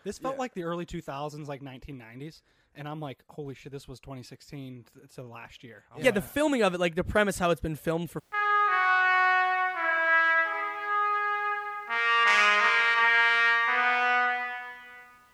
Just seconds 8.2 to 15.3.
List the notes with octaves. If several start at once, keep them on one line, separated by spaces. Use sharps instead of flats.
G#4
F#4
E4
G#4
A#3
G#3
A#3
A#3
B3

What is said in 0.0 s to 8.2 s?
This felt like the early 2000s, like 1990s, and I'm like, holy shit, this was 2016 to, to last year. I was Yeah, the filming of it, like the premise, how it's been filmed for